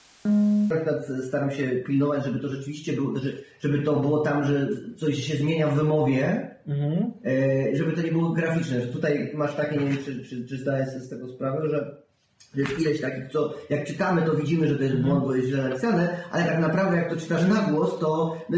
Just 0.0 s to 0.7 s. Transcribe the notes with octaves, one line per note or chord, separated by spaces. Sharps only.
G#3